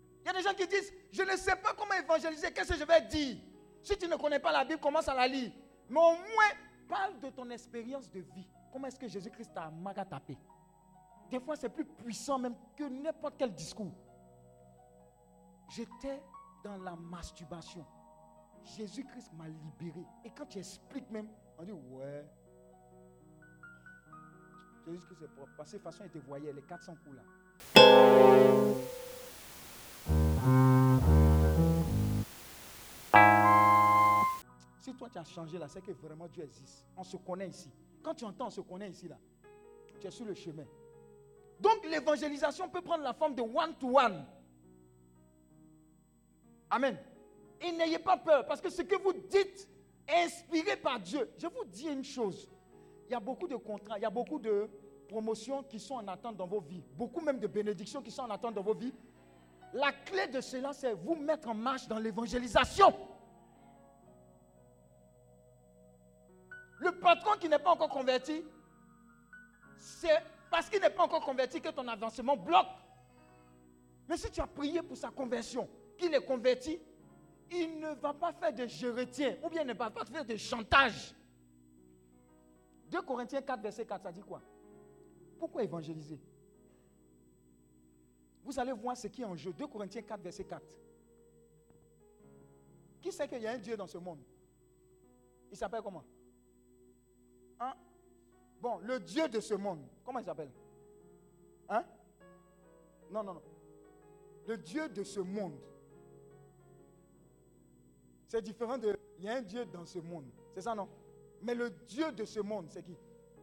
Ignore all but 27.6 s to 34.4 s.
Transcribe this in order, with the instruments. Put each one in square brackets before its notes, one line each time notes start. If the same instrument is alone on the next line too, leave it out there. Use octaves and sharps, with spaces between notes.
[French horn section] C3 [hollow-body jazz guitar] G#3 [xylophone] B4 C5 A5
[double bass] D#2
C3
D#2
E3
G#1
[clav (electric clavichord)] G#2 E4
[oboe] C6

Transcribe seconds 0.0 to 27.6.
Il y a des gens qui disent, je ne sais pas comment évangéliser, qu'est-ce que je vais dire? Si tu ne connais pas la Bible, commence à la lire. Mais au moins, parle de ton expérience de vie. Comment est-ce que Jésus-Christ t'a magatapé Des fois, c'est plus puissant même que n'importe quel discours. J'étais dans la masturbation. Jésus-Christ m'a libéré. Et quand tu expliques même, on dit, ouais. Jésus-Christ est propre. Parce que de façon, il te voyait les 400 coups là.